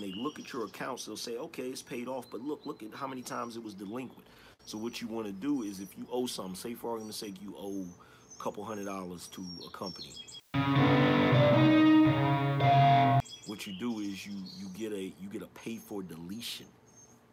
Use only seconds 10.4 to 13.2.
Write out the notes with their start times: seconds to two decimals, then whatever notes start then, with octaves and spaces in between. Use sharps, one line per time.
10.55 C#3
10.76 D3 B3
11.32 C3 D5
11.54 D#4
12.06 C#3
12.61 C3 F5